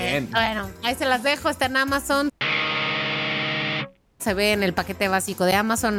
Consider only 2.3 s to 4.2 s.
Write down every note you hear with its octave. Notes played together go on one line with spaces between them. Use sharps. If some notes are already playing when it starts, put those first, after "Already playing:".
C#2 D#3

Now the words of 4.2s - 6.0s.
Se ve en el paquete básico de Amazon.